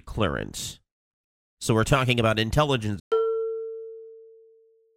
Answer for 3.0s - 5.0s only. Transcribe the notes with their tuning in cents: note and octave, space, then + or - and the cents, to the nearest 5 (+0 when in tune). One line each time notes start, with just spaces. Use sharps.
A4 +35